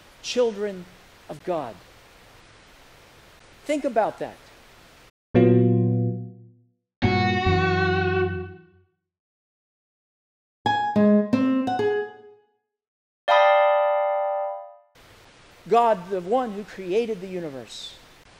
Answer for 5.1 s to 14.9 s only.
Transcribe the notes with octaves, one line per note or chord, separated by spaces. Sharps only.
A#2 F#3 B3 F4
G2 A#2 F#4
F#2 E3
G#5
G#3
C4
F#5
G#4
D5 F5 G5 A5 B5 D#6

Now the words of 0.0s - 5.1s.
children of God. Think about that.